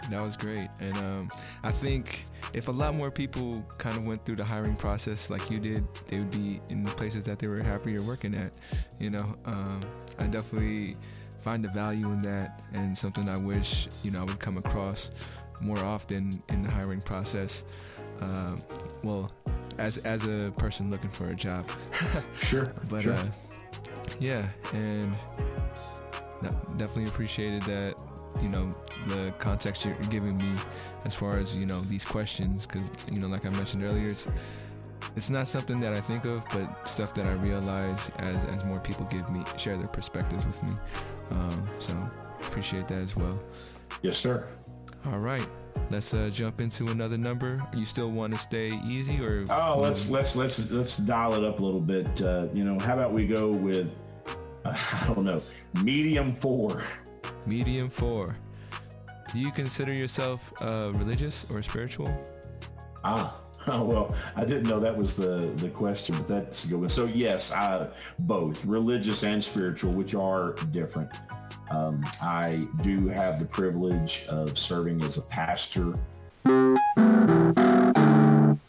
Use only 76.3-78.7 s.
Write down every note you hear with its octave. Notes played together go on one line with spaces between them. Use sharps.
C4 G4
G#5
G3 A3 B3
B1 E2 E3 E4 G4
G3 B3 F#4 E5 F5
D3 A3 D#4 G#4 E5 G5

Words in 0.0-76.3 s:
That was great. And um, I think if a lot more people kind of went through the hiring process like you did, they would be in the places that they were happier working at. You know, um, I definitely find the value in that and something I wish, you know, I would come across more often in the hiring process. Um, well, as as a person looking for a job. sure. But sure. Uh, yeah, and definitely appreciated that you know the context you're giving me as far as you know these questions because you know like i mentioned earlier it's it's not something that i think of but stuff that i realize as as more people give me share their perspectives with me. Um, so appreciate that as well. Yes sir. All right. Let's uh, jump into another number. You still want to stay easy or oh let's let's let's let's dial it up a little bit uh, you know how about we go with uh, i don't know medium four medium four do you consider yourself uh, religious or spiritual? Ah, well, I didn't know that was the, the question, but that's a good one. So yes, I, both religious and spiritual, which are different. Um, I do have the privilege of serving as a pastor